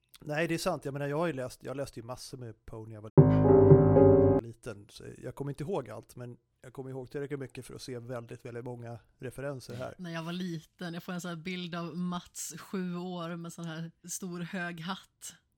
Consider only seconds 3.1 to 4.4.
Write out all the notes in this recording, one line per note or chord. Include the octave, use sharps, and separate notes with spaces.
G#1
G2 G3 C#4 G#4
G#1
G2 G3 C#4 G#4